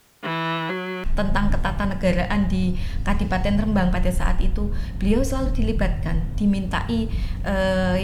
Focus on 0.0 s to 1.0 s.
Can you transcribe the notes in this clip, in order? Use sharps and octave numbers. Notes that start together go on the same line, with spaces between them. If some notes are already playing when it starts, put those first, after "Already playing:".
E3
F#3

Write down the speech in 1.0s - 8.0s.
tentang ketatanegaraan di Kadipaten Rembang pada saat itu, beliau selalu dilibatkan, dimintai eh,